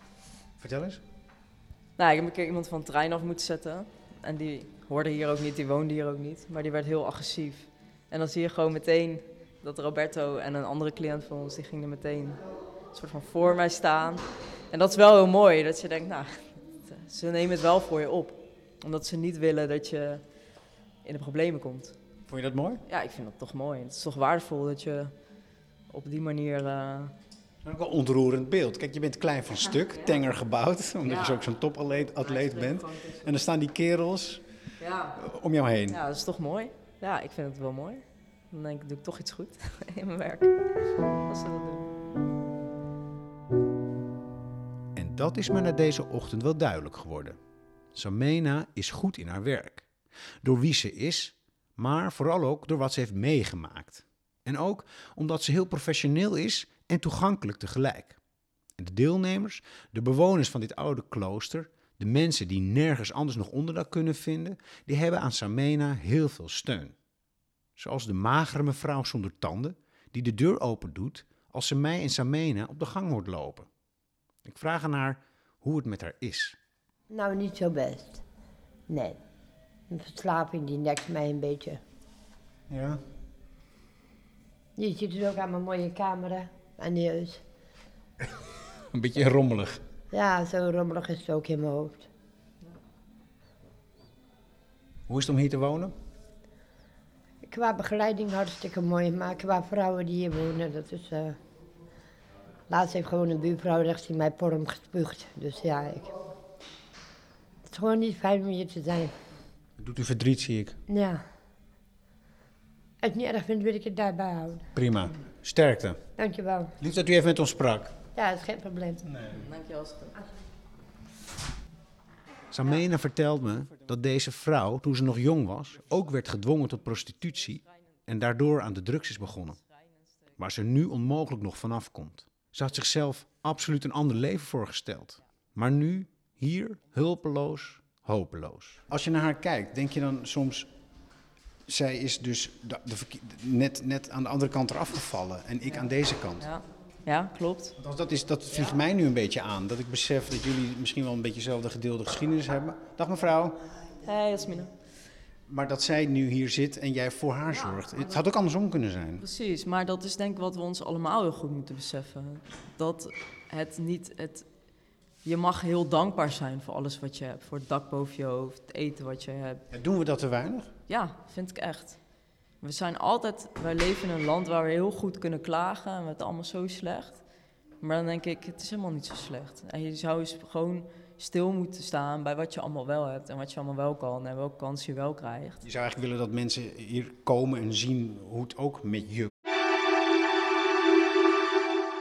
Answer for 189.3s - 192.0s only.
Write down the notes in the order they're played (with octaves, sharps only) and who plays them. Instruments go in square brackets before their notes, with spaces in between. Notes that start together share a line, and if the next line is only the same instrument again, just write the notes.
[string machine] E4 F#4 G4 A5 D6